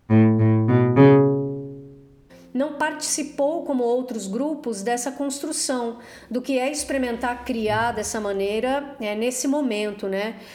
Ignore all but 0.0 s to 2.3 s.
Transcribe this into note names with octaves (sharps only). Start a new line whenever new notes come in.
A2
A2
B2
C#3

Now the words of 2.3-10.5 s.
não participou, como outros grupos, dessa construção do que é experimentar criar dessa maneira é, nesse momento, né?